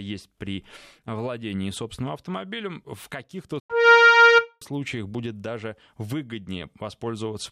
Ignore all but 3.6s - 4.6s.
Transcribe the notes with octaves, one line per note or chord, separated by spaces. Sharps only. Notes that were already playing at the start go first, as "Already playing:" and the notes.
A#4